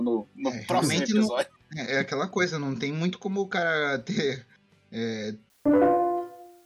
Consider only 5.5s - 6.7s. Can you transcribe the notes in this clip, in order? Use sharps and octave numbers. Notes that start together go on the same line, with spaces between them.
D4
B4
F4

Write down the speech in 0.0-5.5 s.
no, no É, próximo realmente não- episódio. É, é aquela coisa, não tem muito como o cara ter, é,